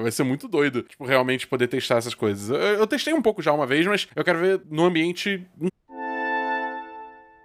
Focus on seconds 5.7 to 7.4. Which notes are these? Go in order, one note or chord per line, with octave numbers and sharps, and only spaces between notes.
C4 E4 A4 F#5 A5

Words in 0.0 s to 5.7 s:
Vai ser muito doido, tipo, realmente poder testar essas coisas. Eu, eu testei um pouco já uma vez, mas eu quero ver no ambiente em